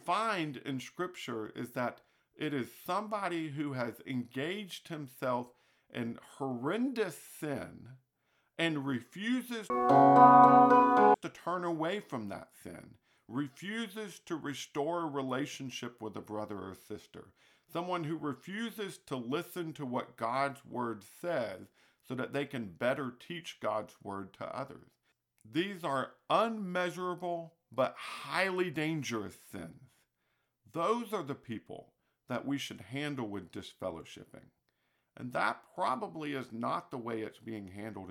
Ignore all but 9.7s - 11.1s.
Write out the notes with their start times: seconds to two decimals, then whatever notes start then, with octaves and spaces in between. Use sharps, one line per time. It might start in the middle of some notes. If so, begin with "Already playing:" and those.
Already playing: B3 F#4
9.89 C#3
10.16 B3
10.43 B3
10.70 B4
10.97 G#3